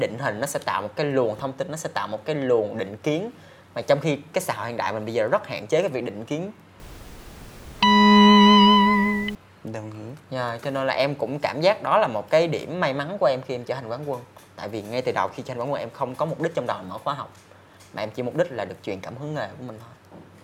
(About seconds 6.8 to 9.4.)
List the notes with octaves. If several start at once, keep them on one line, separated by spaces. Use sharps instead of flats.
G#3 B5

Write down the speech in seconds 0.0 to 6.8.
định hình nó sẽ tạo một cái luồng thông tin nó sẽ tạo một cái luồng định kiến. Mà trong khi cái xã hội hiện đại mình bây giờ rất hạn chế cái việc định kiến